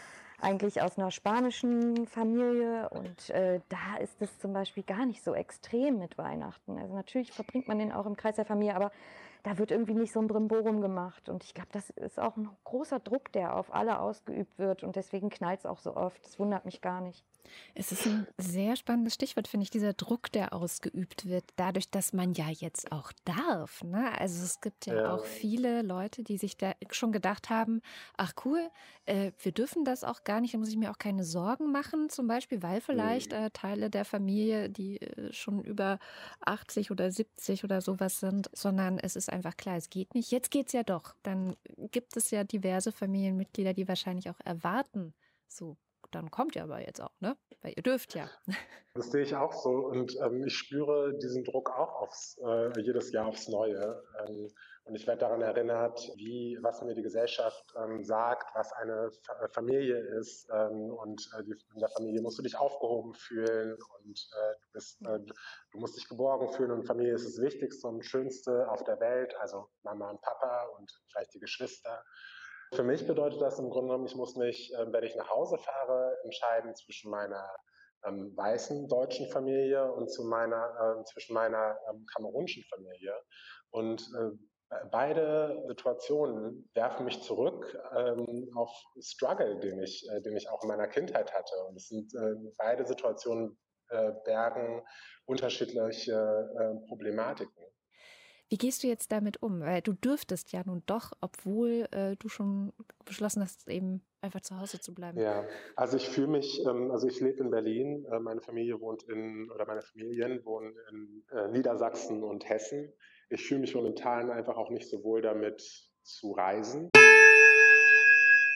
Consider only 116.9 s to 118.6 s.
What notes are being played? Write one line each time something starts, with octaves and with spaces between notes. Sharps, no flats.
A4 G#6 D#7 E7